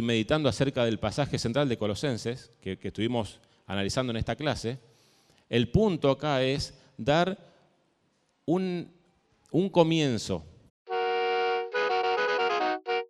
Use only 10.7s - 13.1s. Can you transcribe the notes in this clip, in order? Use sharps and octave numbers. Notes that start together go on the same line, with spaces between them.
F#4 A#4
G#4 B4
F#4 A#4
F#4 A#4
G#4 B4
G#4 B4
F#4 A#4
F4 G#4
D#4 F#4
F#4 A#4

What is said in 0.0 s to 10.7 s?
meditando acerca del pasaje central de Colosenses, que, estuvimos analizando en esta clase, el punto acá es dar un, un comienzo,